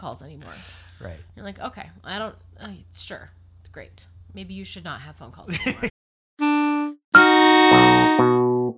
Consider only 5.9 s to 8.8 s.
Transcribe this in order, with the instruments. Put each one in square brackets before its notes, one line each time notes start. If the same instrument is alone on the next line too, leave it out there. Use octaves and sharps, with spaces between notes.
[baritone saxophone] D4
[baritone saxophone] D#4 [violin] F#4 [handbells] F6
[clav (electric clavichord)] B1
B2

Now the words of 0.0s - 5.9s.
calls anymore. right. You're like, okay, I don't. Uh, sure, it's great. maybe you should not have phone calls anymore.